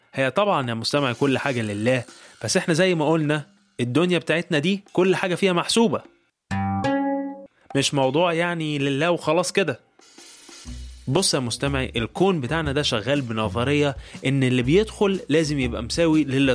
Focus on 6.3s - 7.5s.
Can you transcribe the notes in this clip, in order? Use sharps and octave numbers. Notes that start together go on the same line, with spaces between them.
G2
C#4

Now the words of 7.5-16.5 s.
مش موضوع يعني لله وخلاص كده. بص يا مستمعي الكون بتاعنا ده شغال بنظرية إن اللي بيدخل لازم يبقى مساوي للي